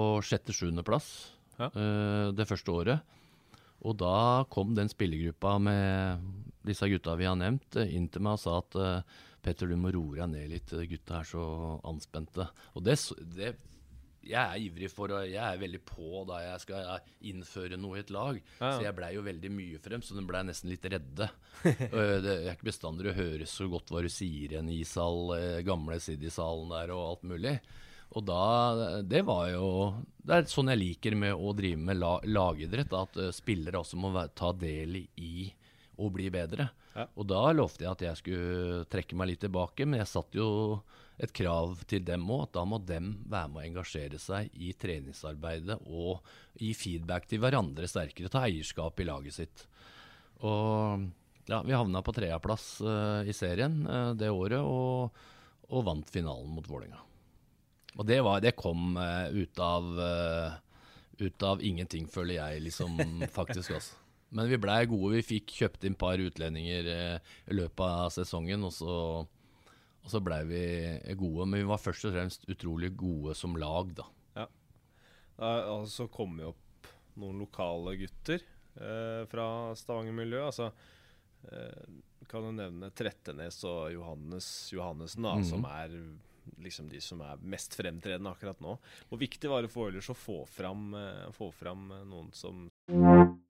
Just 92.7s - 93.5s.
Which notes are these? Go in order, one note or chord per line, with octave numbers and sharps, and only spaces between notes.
F2 F3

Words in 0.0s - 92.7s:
sjette-sjuendeplass Ja. eh, det første året. Og da kom den spillergruppa med disse gutta vi har nevnt, eh, inn til meg og sa at eh, Petter, du må roe deg ned litt, eh, gutta er så anspente. Og det, det Jeg er ivrig for og Jeg er veldig på da jeg skal innføre noe i et lag. Ja. Så jeg blei jo veldig mye for dem, så de blei nesten litt redde. Det er ikke bestandig å høre så godt hva du sier i en ishall, gamle Siddi-salen der og alt mulig. Og da Det var jo Det er sånn jeg liker med å drive med la, lagidrett, at eh, spillere også må ta del i, i å bli bedre. Ja. Og da lovte jeg at jeg skulle trekke meg litt tilbake, men jeg satte jo et krav til dem òg, at da må dem være med å engasjere seg i treningsarbeidet og gi feedback til hverandre sterkere, ta eierskap i laget sitt. Og ja, vi havna på tredjeplass uh, i serien uh, det året, og, og vant finalen mot Vålerenga. Og det, var, det kom uh, ut av uh, ut av ingenting, føler jeg, liksom, faktisk. Altså. Men vi blei gode. Vi fikk kjøpt inn par utlendinger uh, i løpet av sesongen, og så, og så blei vi gode. Men vi var først og fremst utrolig gode som lag, da. Ja. Da, altså kom jo opp noen lokale gutter fra Stavanger-miljøet. Altså, kan du nevne Trettenes og Johannes Johannessen, da, Mhm. som er liksom de som er mest fremtredende akkurat nå. Hvor viktig var det for Oilers å få fram, eh, få fram eh, noen som